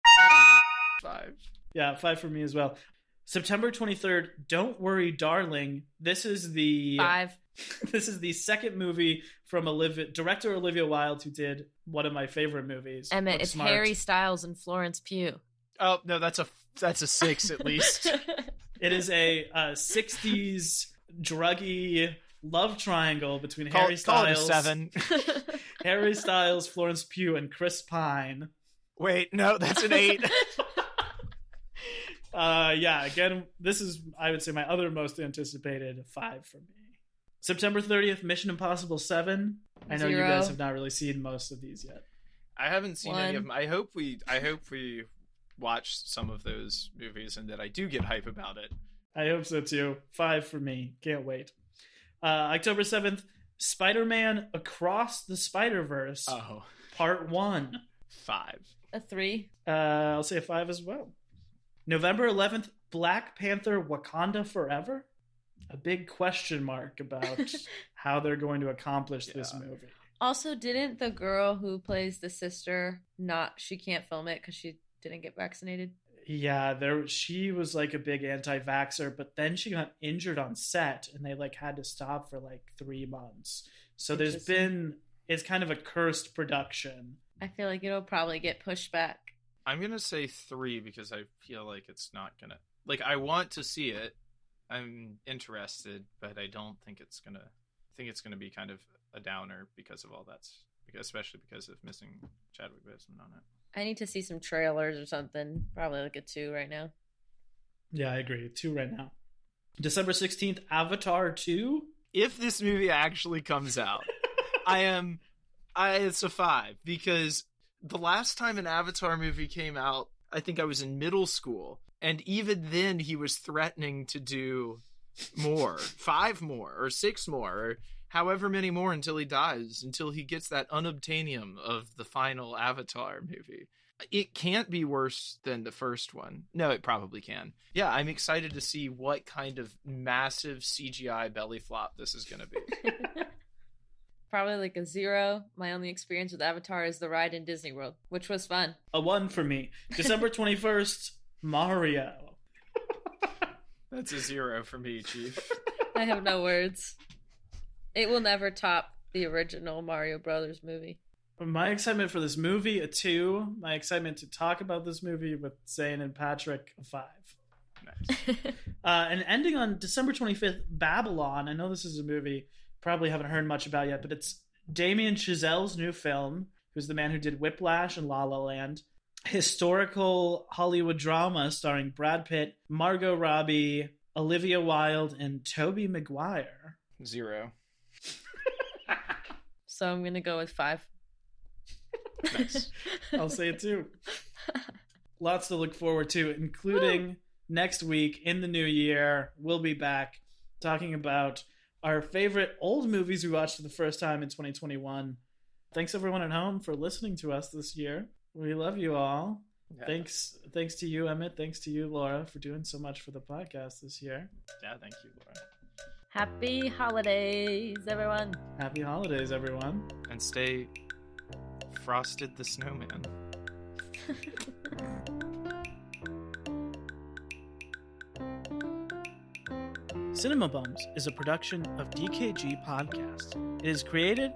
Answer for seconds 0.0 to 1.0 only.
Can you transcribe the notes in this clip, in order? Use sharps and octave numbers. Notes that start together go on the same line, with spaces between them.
A#5
F#5
D#6